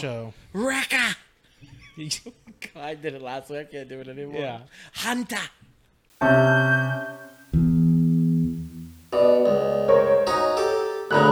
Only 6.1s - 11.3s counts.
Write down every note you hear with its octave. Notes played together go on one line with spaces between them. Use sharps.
C3 C#4 A5 G6
E2
B2 D5
C#2
A#4 C5 C#5
C#4 D#4 F#4 A#5
G4 A4
D2 A#2 C#3 A#5 B5 F#6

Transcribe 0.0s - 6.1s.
show. Raka. I did it last week. I can't do it anymore. Yeah. Hunter.